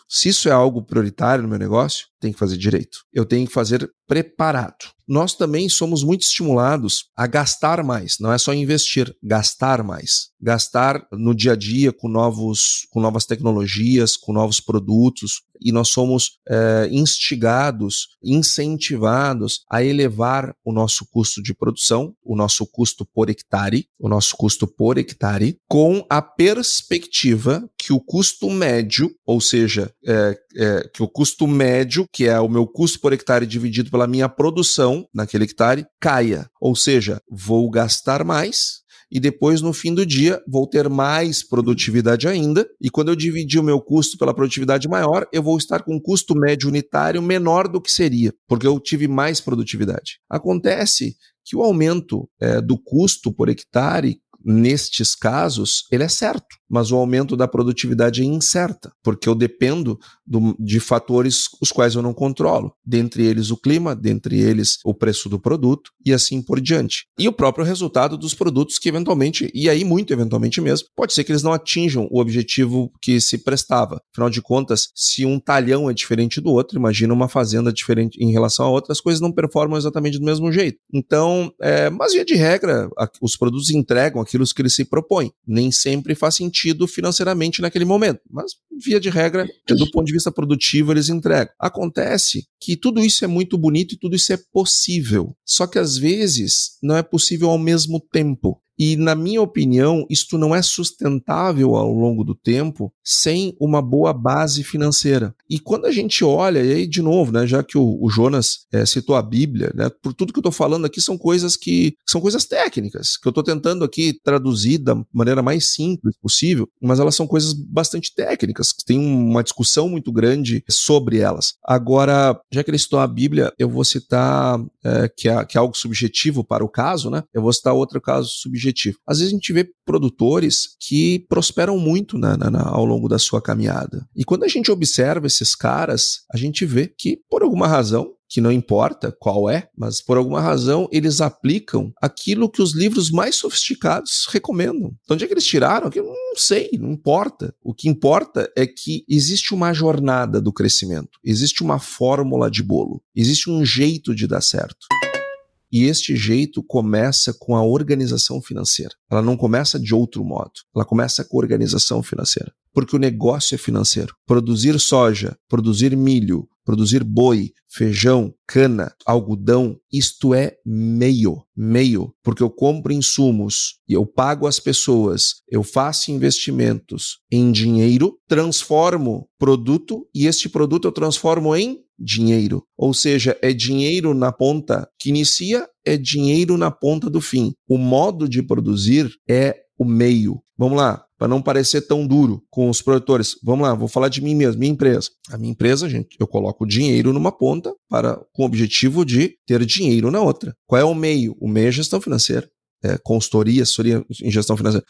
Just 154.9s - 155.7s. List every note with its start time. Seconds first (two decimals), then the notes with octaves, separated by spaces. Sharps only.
154.91 B5
155.02 C#5
155.14 C#5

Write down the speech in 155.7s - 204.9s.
E este jeito começa com a organização financeira. Ela não começa de outro modo, ela começa com a organização financeira porque o negócio é financeiro. Produzir soja, produzir milho, produzir boi, feijão, cana, algodão, isto é meio, meio, porque eu compro insumos e eu pago as pessoas, eu faço investimentos em dinheiro, transformo produto e este produto eu transformo em dinheiro. Ou seja, é dinheiro na ponta que inicia, é dinheiro na ponta do fim. O modo de produzir é o meio. Vamos lá, para não parecer tão duro com os produtores. Vamos lá, vou falar de mim mesmo, minha empresa. A minha empresa, gente, eu coloco dinheiro numa ponta para com o objetivo de ter dinheiro na outra. Qual é o meio? O meio é gestão financeira é, consultoria, assessoria em gestão financeira.